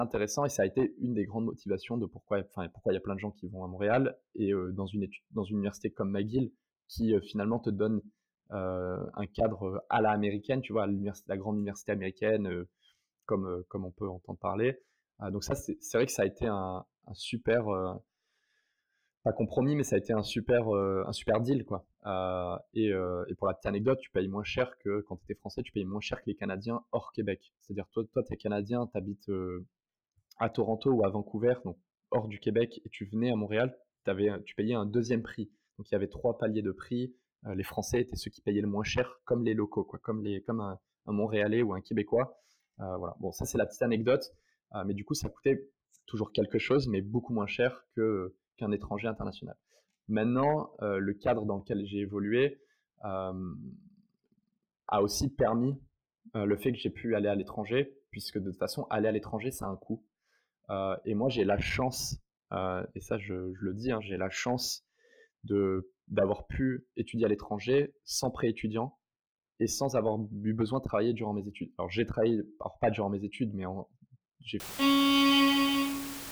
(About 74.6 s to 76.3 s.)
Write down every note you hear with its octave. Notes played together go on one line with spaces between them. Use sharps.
C#4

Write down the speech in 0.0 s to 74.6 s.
intéressant et ça a été une des grandes motivations de pourquoi, enfin, pourquoi il y a plein de gens qui vont à Montréal et euh, dans une étude, dans une université comme McGill qui euh, finalement te donne un cadre à la américaine, tu vois, la grande université américaine, comme comme on peut entendre parler. donc ça, c'est vrai que ça a été un, super pas compromis, mais ça a été un super, euh, un super deal, quoi. Euh, et, euh, et, pour la petite anecdote, tu payes moins cher que quand tu étais français, tu payes moins cher que les Canadiens hors Québec. C'est-à-dire, toi, toi, tu es Canadien, tu habites à Toronto ou à Vancouver, donc hors du Québec, et tu venais à Montréal, tu payais un deuxième prix. Donc, il y avait trois paliers de prix. Les Français étaient ceux qui payaient le moins cher, comme les locaux, quoi, comme, les, comme un, Montréalais ou un Québécois. voilà. Bon, ça, c'est la petite anecdote. mais du coup, ça coûtait toujours quelque chose, mais beaucoup moins cher qu'un étranger international. Maintenant, euh, le cadre dans lequel j'ai évolué euh, a aussi permis euh, le fait que j'ai pu aller à l'étranger, puisque de toute façon, aller à l'étranger, c'est un coût. et moi, j'ai la chance, et ça, je, le dis, hein, j'ai la chance de d'avoir pu étudier à l'étranger sans pré-étudiant et sans avoir eu besoin de travailler durant mes études. Alors j'ai travaillé, alors pas durant mes études, mais j'ai